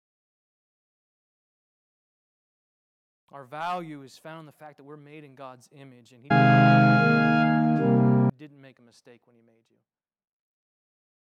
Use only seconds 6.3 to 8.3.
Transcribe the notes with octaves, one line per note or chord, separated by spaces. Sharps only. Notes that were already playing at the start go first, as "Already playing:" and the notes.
Already playing: C3 D#3 G#3 F5 G#5
D#3 A#3
C3 G3 A#3